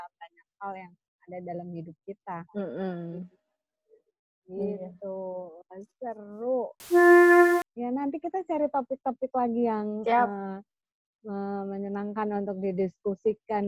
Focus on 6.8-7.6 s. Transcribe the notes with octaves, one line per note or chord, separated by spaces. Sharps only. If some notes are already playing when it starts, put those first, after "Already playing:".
F4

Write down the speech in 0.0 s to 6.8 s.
banyak hal yang ada dalam hidup kita. Mm -hmm. Gitu, seru.